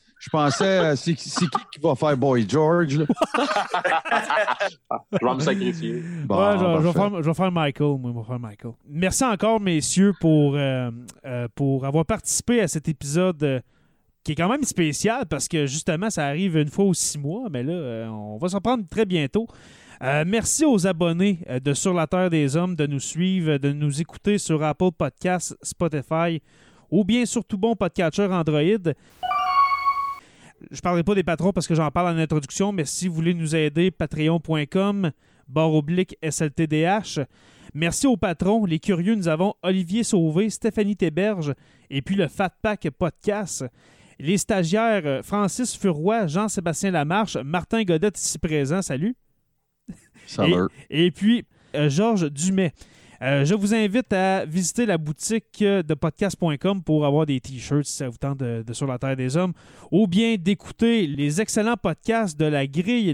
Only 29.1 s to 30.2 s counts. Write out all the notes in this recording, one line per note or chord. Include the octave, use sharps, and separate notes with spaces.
F#5
D6
F6
C#6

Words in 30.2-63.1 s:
Je ne parlerai pas des patrons parce que j'en parle en introduction, mais si vous voulez nous aider, patreon.com, barre oblique SLTDH. Merci aux patrons, les curieux, nous avons Olivier Sauvé, Stéphanie Théberge et puis le Fat Pack Podcast. Les stagiaires, euh, Francis Furoy, Jean-Sébastien Lamarche, Martin Godette ici présent, salut. Salut. Et puis, euh, Georges Dumais. Euh, je vous invite à visiter la boutique de podcast.com pour avoir des t-shirts si ça vous tente de, de Sur la Terre des Hommes, ou bien d'écouter les excellents podcasts de la grille.